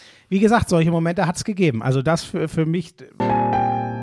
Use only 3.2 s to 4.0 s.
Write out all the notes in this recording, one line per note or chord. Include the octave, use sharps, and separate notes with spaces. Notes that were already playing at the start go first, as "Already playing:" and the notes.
Already playing: A#2 G3 C4 A5
G#5
G5